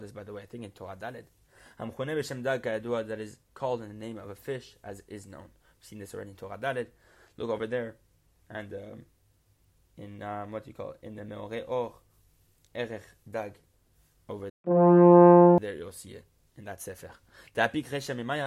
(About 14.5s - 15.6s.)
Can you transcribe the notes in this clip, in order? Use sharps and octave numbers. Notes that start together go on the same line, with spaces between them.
F3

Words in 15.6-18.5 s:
there you'll see it in that sefer. That